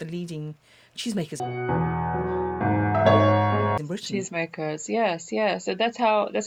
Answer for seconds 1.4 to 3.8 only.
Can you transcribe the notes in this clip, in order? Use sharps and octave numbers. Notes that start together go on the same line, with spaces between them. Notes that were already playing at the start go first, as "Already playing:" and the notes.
Already playing: B2 F#5
E2
F#3
G#2
E5
G#2 C#5
G#3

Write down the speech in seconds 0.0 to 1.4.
the leading cheesemakers